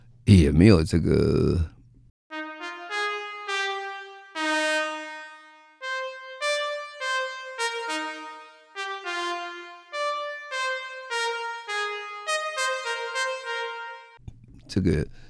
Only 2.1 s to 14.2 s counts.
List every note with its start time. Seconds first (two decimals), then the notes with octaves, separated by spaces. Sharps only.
2.31 D#4
2.61 F4
2.90 G#4
3.48 G4
4.36 D#4
5.82 C5
6.42 D5
7.01 C5
7.59 A#4
7.89 D#4
8.76 G4
9.06 F4
9.93 D5
10.52 C5
11.11 A#4
11.69 G#4
12.27 D#5
12.57 C5
12.85 A#4
13.15 C5
13.45 A#4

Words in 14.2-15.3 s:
这个